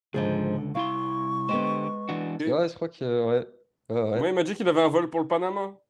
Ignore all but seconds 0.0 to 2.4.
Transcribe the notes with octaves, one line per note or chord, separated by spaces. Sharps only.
C#2 G#2 D3 F3 G#4
C2 E4 F5 C6 C#6
D3 G#3 B3 G4 C5
E3 D4 F#4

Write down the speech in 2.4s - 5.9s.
Ouais, je crois que ouais. Ouais, ouais. Moi, il m'a dit qu'il avait un vol pour le Panama.